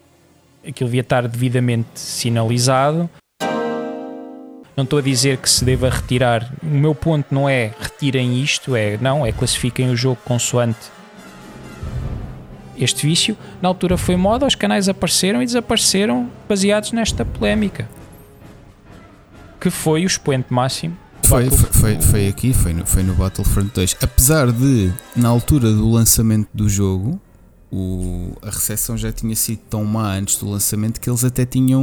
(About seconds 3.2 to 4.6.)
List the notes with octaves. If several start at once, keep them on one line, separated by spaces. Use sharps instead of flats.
A#3 C4 D#4 G4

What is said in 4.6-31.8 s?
Não estou a dizer que se deva retirar. O meu ponto não é retirem isto, é não, é classifiquem o jogo consoante este vício. Na altura foi moda, os canais apareceram e desapareceram baseados nesta polémica. Que foi o expoente máximo. Foi, foi, foi, foi, aqui, foi no, foi no Battlefront 2. Apesar de, na altura do lançamento do jogo, o, a recepção já tinha sido tão má antes do lançamento que eles até tinham,